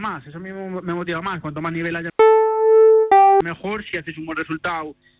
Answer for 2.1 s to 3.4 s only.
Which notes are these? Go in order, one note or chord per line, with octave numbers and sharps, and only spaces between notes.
A4
G4